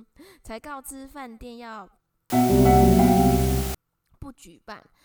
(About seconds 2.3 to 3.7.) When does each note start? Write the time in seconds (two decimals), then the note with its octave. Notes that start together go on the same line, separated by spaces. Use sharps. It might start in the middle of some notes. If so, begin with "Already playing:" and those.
2.32 B2 E5 F#5
2.49 C2
2.65 A#3 E5 F#5
2.82 F#3
2.98 B2 F5 G5
3.15 C2